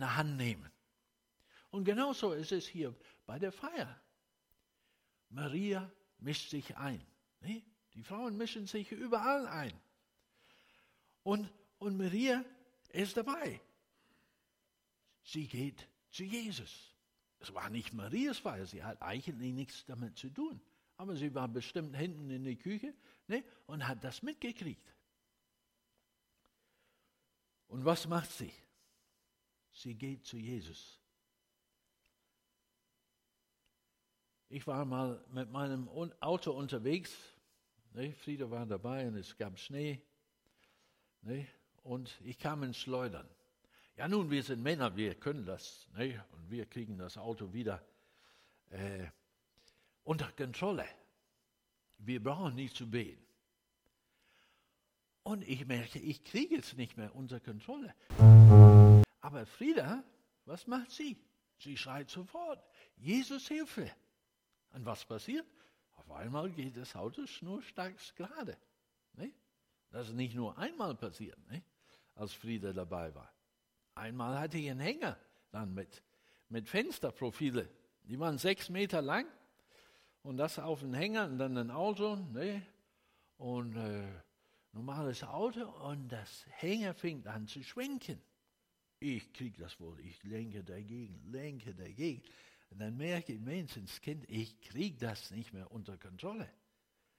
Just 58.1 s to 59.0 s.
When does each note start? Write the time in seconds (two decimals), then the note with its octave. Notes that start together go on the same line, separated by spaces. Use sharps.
58.19 A2
58.49 G#2